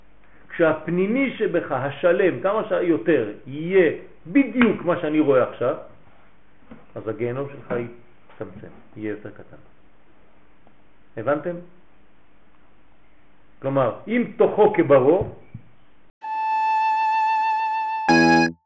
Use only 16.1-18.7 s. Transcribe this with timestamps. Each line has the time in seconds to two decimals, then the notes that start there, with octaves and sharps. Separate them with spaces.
16.28 A5
18.09 E2 G#5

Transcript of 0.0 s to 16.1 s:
כשהפנימי שבך, השלם, כמה שיותר, יהיה בדיוק מה שאני רואה עכשיו, אז הגיהנום שלך יצמצם, יהיה יותר קטן. הבנתם? כלומר, אם תוכו כברו,